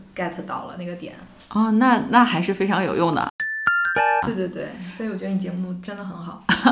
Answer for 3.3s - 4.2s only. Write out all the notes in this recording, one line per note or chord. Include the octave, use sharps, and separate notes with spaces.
A6
F6
G6
A#4 D5 G#5 A5